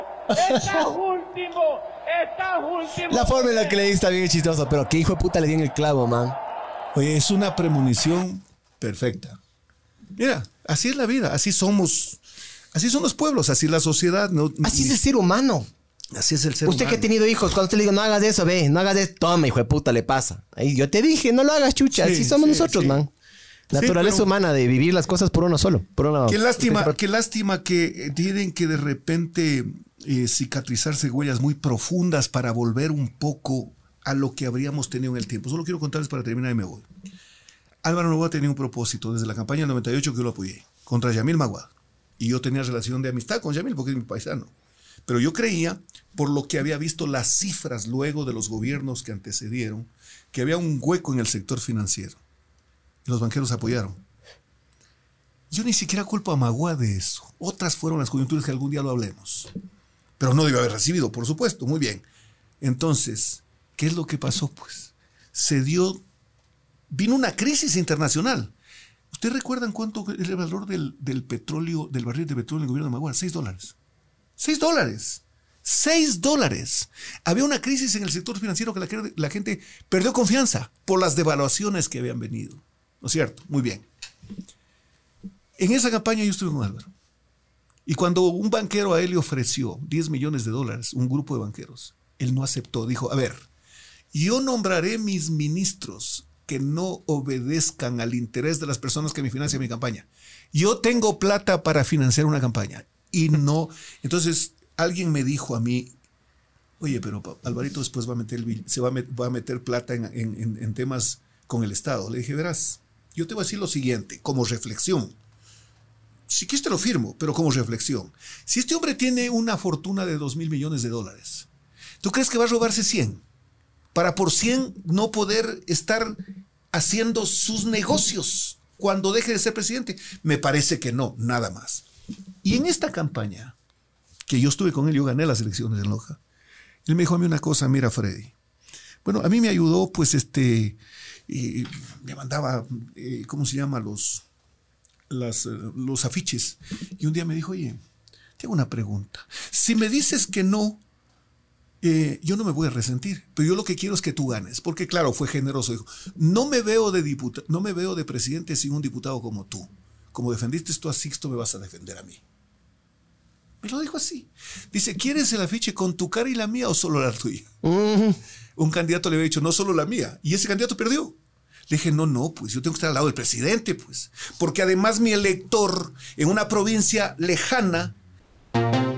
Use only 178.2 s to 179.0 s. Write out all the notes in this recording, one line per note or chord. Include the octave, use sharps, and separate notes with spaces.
A#2 A#3
C3 C4